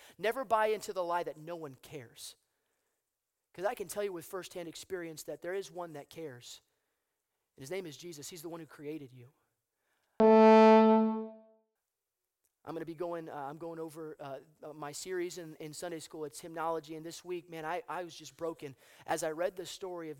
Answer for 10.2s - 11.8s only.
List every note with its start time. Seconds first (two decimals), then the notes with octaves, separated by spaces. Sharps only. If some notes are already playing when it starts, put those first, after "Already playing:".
Already playing: A3